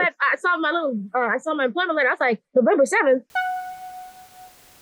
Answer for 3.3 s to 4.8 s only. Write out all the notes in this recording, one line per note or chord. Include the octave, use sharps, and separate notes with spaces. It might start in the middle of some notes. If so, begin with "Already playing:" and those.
F#5